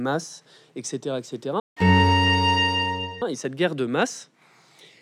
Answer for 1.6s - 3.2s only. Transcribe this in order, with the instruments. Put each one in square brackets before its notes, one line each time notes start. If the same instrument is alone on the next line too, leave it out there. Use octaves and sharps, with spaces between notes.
[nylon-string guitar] F#2 A4 [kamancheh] A#5